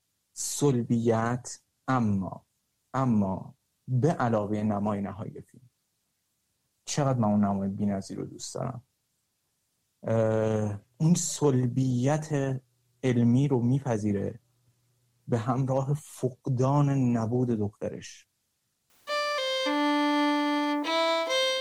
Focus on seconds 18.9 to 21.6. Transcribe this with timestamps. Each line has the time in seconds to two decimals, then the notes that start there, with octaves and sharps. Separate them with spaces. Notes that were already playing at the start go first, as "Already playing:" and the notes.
19.08 D5
19.38 C5
19.67 D4
20.84 E4
21.28 C5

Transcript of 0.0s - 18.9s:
سلبیت اما اما به علاوه نمای نهایی فیلم. چقدر من اون نمای بینظیر رو دوست دارم؟ اون سلبیت علمی رو میپذیره. به همراه فقدان نبود دخترش.